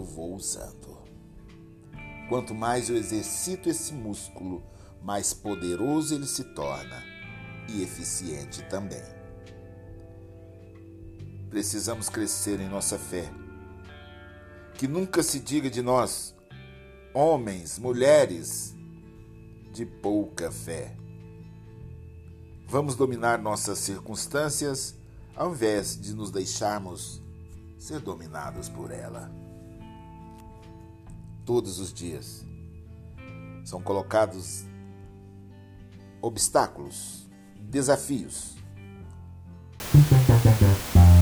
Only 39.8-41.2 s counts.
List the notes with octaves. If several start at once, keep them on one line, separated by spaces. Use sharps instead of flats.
D3
C3
A#2
A2
G2
F2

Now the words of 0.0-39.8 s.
eu vou usando. Quanto mais eu exercito esse músculo, mais poderoso ele se torna e eficiente também. Precisamos crescer em nossa fé. Que nunca se diga de nós, homens, mulheres de pouca fé. Vamos dominar nossas circunstâncias ao invés de nos deixarmos ser dominados por ela. Todos os dias são colocados obstáculos, desafios.